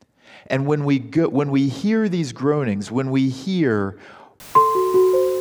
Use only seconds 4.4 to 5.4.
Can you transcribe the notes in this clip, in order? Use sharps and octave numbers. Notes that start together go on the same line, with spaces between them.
A4 C6
F#4
F#4
C5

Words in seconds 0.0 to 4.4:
And when we, go, when we hear these groanings, when we hear